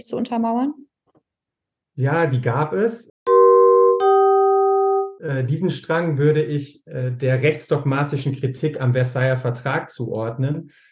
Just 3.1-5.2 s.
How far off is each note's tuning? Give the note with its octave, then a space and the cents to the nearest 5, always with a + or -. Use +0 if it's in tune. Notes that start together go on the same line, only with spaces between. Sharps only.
G4 -45 A#4 +40 C6 -5
G4 +0 G5 -35 D#6 +0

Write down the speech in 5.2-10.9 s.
Äh, diesen Strang würde ich äh, der rechtsdogmatischen Kritik am Versailler Vertrag zuordnen,